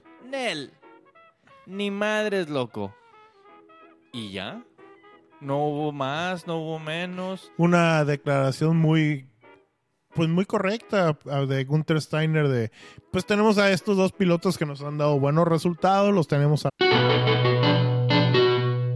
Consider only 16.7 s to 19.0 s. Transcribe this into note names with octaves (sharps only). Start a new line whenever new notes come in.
F#4
B2 B3 A4
A4
A4
F#4
D4
D4
F#4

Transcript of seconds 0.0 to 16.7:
Nel, ni madres, loco. Y ya. No hubo más, no hubo menos. Una declaración muy, pues muy correcta ah, de Gunther Steiner de, pues tenemos a estos dos pilotos que nos han dado buenos resultados, los tenemos a